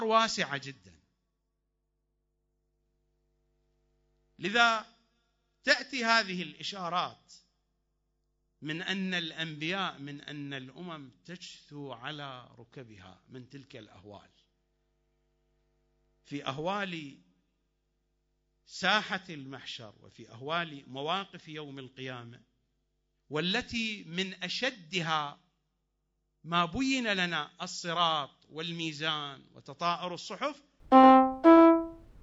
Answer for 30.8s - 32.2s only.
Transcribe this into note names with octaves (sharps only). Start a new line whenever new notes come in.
C4
E4